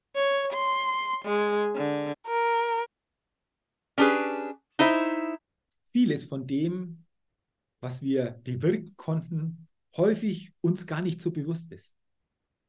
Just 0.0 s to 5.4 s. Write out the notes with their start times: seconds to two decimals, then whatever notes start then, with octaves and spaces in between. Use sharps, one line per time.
0.16 C#5
0.53 C6
1.26 G#3
1.76 D3
2.27 A#4
3.98 C#4 D4 G4 G#4 B4
4.79 D#4 E4 C5 E5